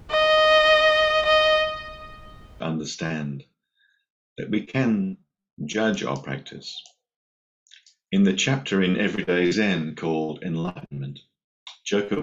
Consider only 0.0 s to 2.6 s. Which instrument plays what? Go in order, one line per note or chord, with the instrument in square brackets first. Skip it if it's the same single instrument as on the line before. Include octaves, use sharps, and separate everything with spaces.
[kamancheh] D#5
D#5